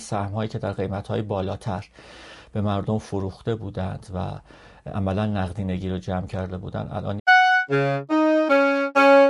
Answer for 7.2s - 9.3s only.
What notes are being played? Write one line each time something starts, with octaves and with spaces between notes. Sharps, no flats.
F#5
C#3
D#4
C#4
C#4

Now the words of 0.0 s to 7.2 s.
سهم هایی که در قیمت های بالاتر به مردم فروخته بودند و عملا نقدینگی رو جمع کرده بودند الان